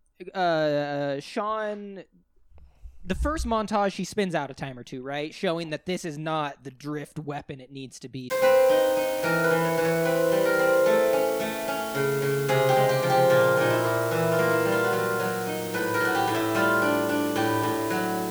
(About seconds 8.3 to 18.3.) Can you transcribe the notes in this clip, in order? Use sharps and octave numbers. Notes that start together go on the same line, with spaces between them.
C5
C4 B4
D#4
D#4
E3 A#4
B4
E3
C#5
E3
C#5
C4 B4
G3
A#4
C4
A3 A4
C#4
A3
C#4
C#3
C#3
C3 G#4
G4
G#3
G4
F3
G4
A#2 F4
A#2 D#4
E4
A#2
E3 E4
F4
A#3
E4
G3
F4
F#4
F#3 F4
F#3
D#4
A2 B4
A#4
A2 F#4
G4
A2
E4
G3 F4
D4
D4
A2 G4
A2
F#3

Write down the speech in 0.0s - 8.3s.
uh, Sean, the first montage he spins out a time or two, right, showing that this is not the drift weapon it needs to be